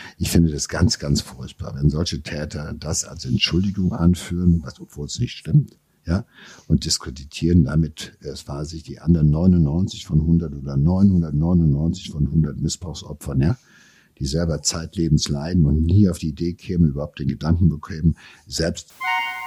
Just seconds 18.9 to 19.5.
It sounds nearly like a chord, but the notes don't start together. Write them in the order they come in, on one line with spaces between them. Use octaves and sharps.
C6 F#5 A#5